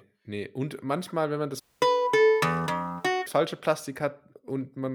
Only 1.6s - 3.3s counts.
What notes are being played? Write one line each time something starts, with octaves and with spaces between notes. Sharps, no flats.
B4
A4
E2
F2
F#4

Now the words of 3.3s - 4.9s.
falsche Plastik hat und man